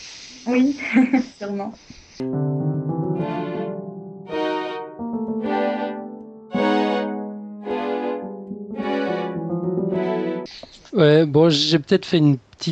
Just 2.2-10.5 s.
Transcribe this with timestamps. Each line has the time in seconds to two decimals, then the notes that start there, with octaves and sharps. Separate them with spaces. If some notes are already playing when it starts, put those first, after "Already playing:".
Already playing: C3
2.33 D3
2.60 D#3
2.74 D#3
2.89 E3
3.03 F#3
3.17 F3 A3 D4 F4
3.35 F#3
3.54 G3
4.29 D#4 F#4 A#4 D#5
4.99 A#3
5.13 A3
5.28 A3
5.42 B3 D4 G4
6.53 G#3 B3 D#4 G#4 C#5 F#5
7.67 B3 D4 F4 G#4
8.22 G3
8.50 G#3
8.71 A3
8.79 G#3 C#4 F#4 B4 D5
9.07 F3
9.36 E3
9.49 F3
9.63 F#3
9.77 G3
9.92 F#3 B3 E4 A4